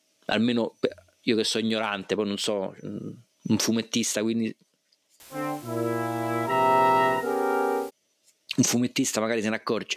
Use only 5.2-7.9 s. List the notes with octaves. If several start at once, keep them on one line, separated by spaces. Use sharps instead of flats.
D3 C4
A#2 E4
A#1 C3 G4 B4 E5 A#5
B3 C#4 G4 G#4 A#4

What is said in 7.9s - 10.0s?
un fumettista magari se ne accorge.